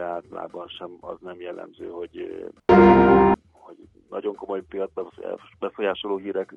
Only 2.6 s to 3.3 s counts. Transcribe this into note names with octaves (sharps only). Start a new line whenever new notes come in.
C2 F4 A#4
C3
C3